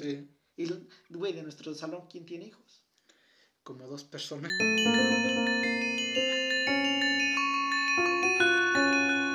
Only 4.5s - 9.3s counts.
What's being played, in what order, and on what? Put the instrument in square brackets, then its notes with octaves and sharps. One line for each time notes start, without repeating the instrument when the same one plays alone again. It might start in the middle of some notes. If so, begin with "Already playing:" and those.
Already playing: [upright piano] F#3 [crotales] A6
[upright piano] A3 [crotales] D#7
[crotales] F#7
[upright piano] A#3
[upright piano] C4 [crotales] A6
[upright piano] A#3 [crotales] D#7
[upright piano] C4
[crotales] F#7
[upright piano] A#3
[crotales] A6
[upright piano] A#3 [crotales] C7
[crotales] D#7
F#7
[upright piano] C4 [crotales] F7
[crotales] A6
A6
[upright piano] C#4 [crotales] C#7
[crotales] F7
A6
D#7
C#6
C#6
A6
D#7
[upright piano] F4
[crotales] C#6
[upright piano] F#4 [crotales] D#7
[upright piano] F4 [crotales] F#6
[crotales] F#6
[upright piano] C#4 [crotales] A6
[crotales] D#7
F#6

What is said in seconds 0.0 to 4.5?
Sí. Y, güey, de nuestro salón, ¿quién tiene hijos? Como dos personas.